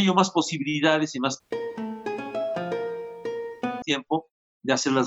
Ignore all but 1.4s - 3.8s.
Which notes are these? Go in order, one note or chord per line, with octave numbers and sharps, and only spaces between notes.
A#4
A3
G#4
C#4
E5
F3
A#4
A#4
B3